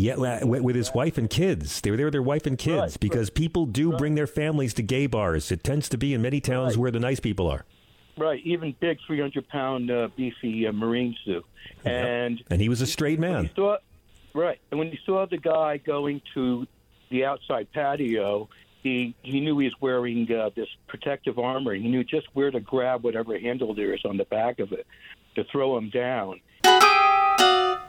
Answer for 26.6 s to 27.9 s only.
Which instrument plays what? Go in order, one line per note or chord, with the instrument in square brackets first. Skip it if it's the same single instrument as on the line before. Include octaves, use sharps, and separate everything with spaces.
[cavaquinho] F#4 G#4 B5
[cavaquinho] G4 G#4 G5 [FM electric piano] D#6 E6
[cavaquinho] F#4 D5 F5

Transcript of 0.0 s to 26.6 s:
Yeah, with with his wife and kids. They were there with their wife and kids because people do bring their families to gay bars. It tends to be in many towns where the nice people are. Right, even big, three hundred pound uh, beefy uh, Marine suit, and And he was a straight man. Saw, right, and when he saw the guy going to the outside patio, he he knew he was wearing uh, this protective armor. He knew just where to grab whatever handle there is on the back of it to throw him down